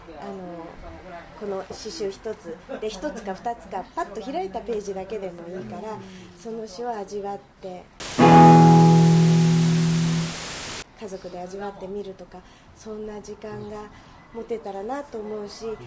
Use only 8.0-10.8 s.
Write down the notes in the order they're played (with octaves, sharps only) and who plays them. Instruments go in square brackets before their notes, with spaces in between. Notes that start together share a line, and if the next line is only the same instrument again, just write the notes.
[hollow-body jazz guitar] B2 E3 F4 G#4